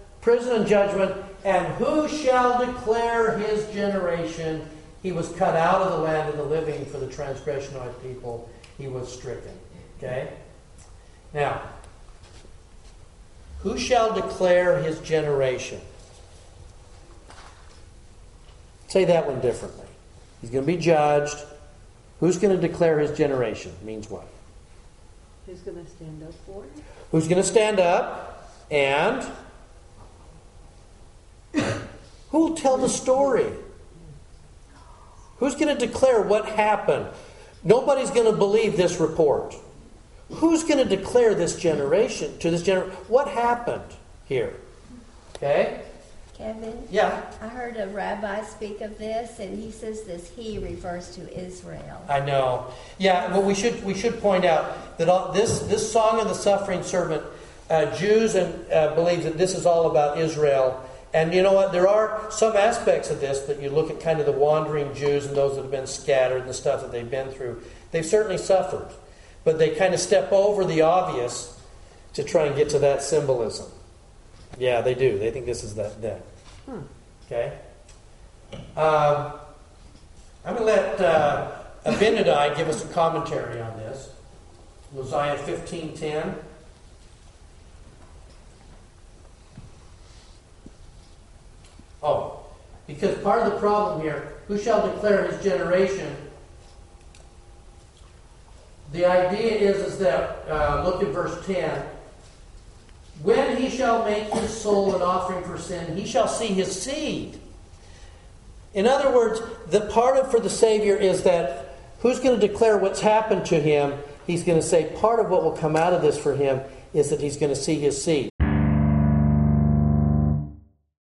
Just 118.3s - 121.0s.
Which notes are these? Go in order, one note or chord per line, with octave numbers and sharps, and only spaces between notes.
D2 G2